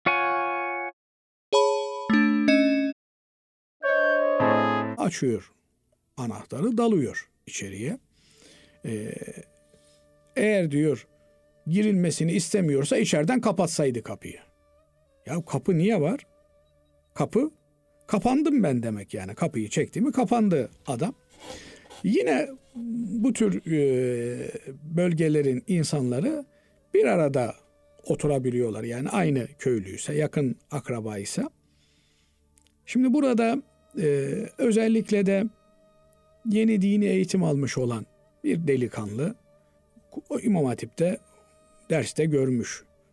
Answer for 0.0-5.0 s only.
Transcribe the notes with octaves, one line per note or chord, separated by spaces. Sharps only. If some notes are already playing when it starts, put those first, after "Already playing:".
F4 C#5 F#5 G#5
G#4 C#5 A5 B5
A3 D4
C#4 D#5 C#7 E7
D4 C5 C#5 D#5 G6
A2 C4 G#4 A5